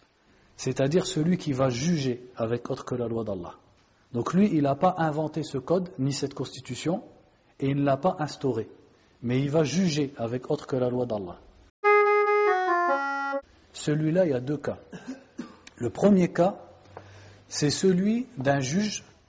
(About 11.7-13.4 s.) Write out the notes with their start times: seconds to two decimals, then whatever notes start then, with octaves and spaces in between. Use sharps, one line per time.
11.84 G#4
12.05 G#4
12.26 G#4
12.47 F#4
12.67 F4
12.88 C#4